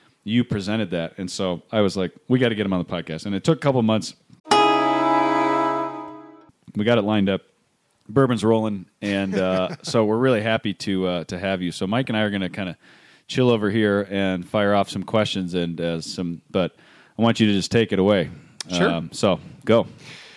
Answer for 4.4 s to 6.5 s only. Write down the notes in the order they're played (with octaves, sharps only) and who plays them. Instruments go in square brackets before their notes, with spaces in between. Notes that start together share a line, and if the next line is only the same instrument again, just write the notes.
[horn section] C#3 E4 [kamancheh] D#4 [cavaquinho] G#4 [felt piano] G#5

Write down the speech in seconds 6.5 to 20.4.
We got it lined up. Bourbon's rolling. And uh, so we're really happy to uh, to have you. So Mike and I are going to kind of chill over here and fire off some questions and uh, some but I want you to just take it away. Sure. so go